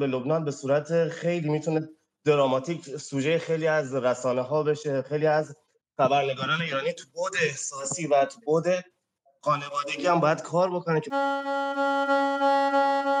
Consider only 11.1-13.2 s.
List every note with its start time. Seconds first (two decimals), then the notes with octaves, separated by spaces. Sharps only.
11.11 C#4
11.44 C#4
11.75 C#4
12.07 C#4
12.39 C#4
12.72 C#4
13.04 C#4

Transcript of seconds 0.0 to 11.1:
لبنان به صورت خیلی می‌تونه دراماتیک سوژه خیلی از رسانه ها بشه خیلی از خبرنگاران ایرانی تو بود احساسی و تو بود خانوادگی هم باید کار بکنه که